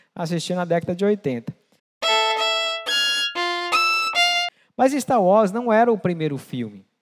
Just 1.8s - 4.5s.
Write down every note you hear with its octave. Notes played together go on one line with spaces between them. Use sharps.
A4 E5
E5
F6 G#6
F4
E6
F5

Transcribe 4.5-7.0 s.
Mas Star Wars não era o primeiro filme.